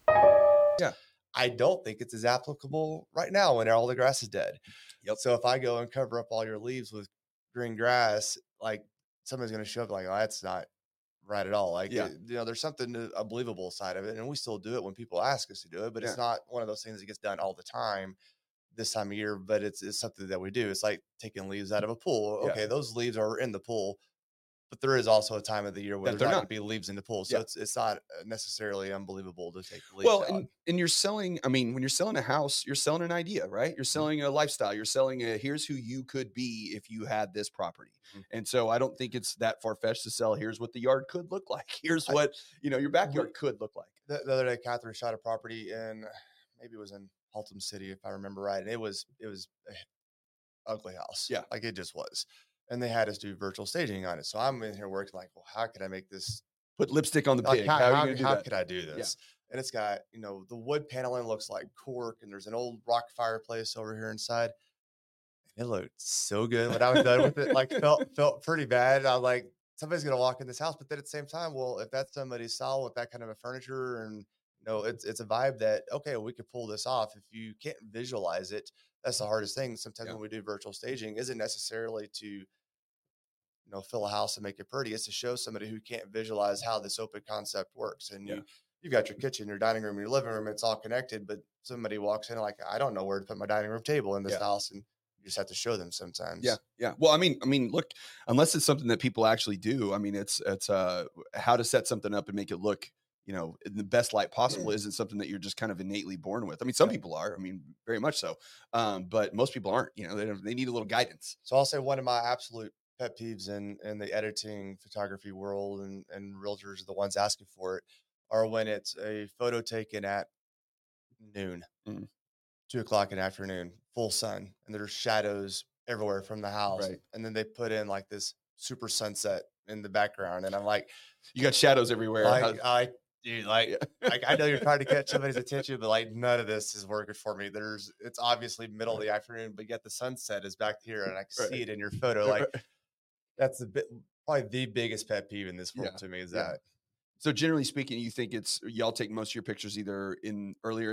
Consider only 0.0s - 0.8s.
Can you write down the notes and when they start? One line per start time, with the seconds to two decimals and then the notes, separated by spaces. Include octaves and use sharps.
0.08 D#5
0.15 G#5
0.23 D5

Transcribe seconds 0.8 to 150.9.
Yeah. I don't think it's as applicable right now when all the grass is dead. Yep. So if I go and cover up all your leaves with green grass, like somebody's going to show up like, oh, that's not right at all. Like, Yeah. it- you know, there's something uh, to a believable side of it. And we still do it when people ask us to do it, but Yeah. it's not one of those things that gets done all the time this time of year, but it's, it's something that we do. It's like taking leaves out of a pool. Yeah. Okay. Those leaves are in the pool. But there is also a time of the year where there's not, not. going to be leaves in the pool, so Yeah. it's it's not uh, necessarily unbelievable to take the leaves well and, and you're selling i mean when you're selling a house you're selling an idea right Mm-hmm. you're selling a lifestyle you're selling a here's who you could be if you had this property Mhm. and so i don't think it's that far-fetched to sell here's what the yard could look like here's I- what you know your backyard could look like the, the other day, Catherine shot a property in maybe it was in Haltom City, if I remember right, and it was it was ugly house. Yeah. like it just was. And they had us do virtual staging on it. So I'm in here working like, well, how could I make this? put lipstick on the Like, pig how, how, how, you gonna do how could I do this? And it's got you know the wood paneling looks like cork, and there's an old rock fireplace over here inside. And it looked so good when I was done with it. Like felt felt pretty bad. I was like, somebody's gonna walk in this house, but then at the same time, well, if that's somebody's style with that kind of a furniture and you know, it's it's a vibe that okay, we could pull this off. If you can't visualize it, that's the hardest thing. Sometimes Yeah. when we do virtual staging, isn't necessarily to you know fill a house and make it pretty. It's to show somebody who can't visualize how this open concept works. And Yeah. you you've got your kitchen, your dining room, your living room. It's all connected, but somebody walks in like I don't know where to put my dining room table in this Yeah. house, and you just have to show them sometimes. Yeah, yeah. Well, I mean, I mean, look, unless it's something that people actually do, I mean, it's it's uh how to set something up and make it look, you know, in the best light possible isn't something that you're just kind of innately born with. I mean, some Yeah. people are, I mean, very much so. Um, but most people aren't, you know, they don't, they need a little guidance. So I'll say one of my absolute pet peeves in in the editing photography world and and realtors are the ones asking for it are when it's a photo taken at noon, Mhm. two o'clock in the afternoon, full sun, and there's shadows everywhere from the house, Right. and then they put in like this super sunset in the background, and I'm like, You got shadows everywhere. like, I dude, like, like I know you're trying to catch somebody's attention, but like none of this is working for me. There's it's obviously middle of the afternoon, but yet the sunset is back here, and I can Right. see it in your photo. Like that's the bit probably the biggest pet peeve in this world Yeah, to me is yeah. that so generally speaking, you think it's y'all take most of your pictures either in earlier